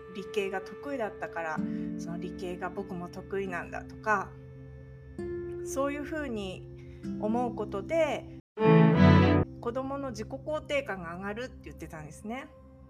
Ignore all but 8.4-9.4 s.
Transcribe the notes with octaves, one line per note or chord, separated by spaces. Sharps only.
C#3 E3 A3
F#2 D3 F#3 B3 E4